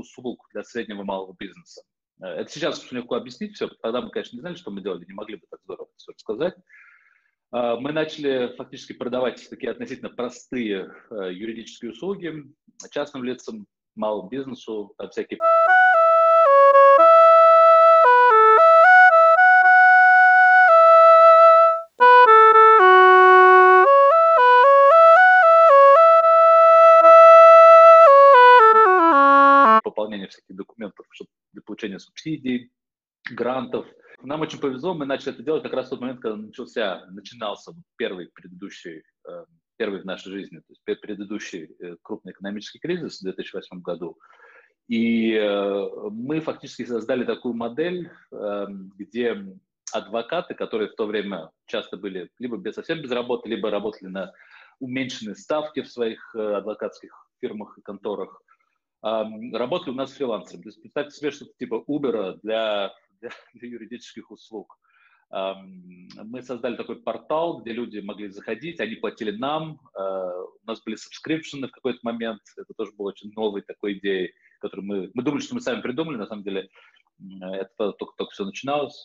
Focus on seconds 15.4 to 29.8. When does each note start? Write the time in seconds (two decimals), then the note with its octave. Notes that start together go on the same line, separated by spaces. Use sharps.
15.42 E5
15.68 F#5
15.94 E5
16.46 C#5
16.73 C#5
16.99 E5
18.05 B4
18.31 A4
18.58 E5
18.84 F#5
19.11 E5
19.37 F#5
19.64 F#5
20.69 E5
22.01 B4
22.27 A4
22.54 A4
22.80 F#4
23.85 C#5
24.11 E5
24.38 B4
24.64 C#5
24.91 E5
25.17 F#5
25.43 E5
25.70 C#5
25.96 E5
26.22 E5
27.02 E5
28.07 C#5
28.34 B4
28.60 A4
28.74 A4
28.86 F#4
28.99 E4
29.12 C#4
29.65 A3